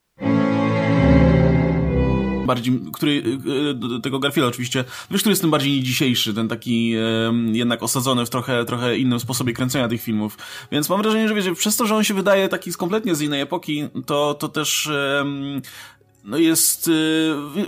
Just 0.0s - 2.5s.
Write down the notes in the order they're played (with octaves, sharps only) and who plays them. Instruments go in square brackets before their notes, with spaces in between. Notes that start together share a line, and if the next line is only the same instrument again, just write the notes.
[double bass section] A2 [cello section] E3 C#4 C5
[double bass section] D2 C3
[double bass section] C2 [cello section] B4